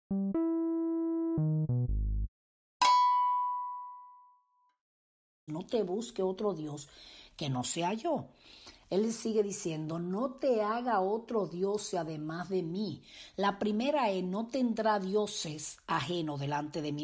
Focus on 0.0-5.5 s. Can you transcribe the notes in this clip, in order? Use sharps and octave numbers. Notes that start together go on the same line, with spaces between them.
G3
E4
D#3
B2
G#1
B5 C#6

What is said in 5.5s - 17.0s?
no te busque otro Dios que no sea yo. Él sigue diciendo, no te haga otro Dios además de mí. La primera es, no tendrá dioses ajenos delante de mí.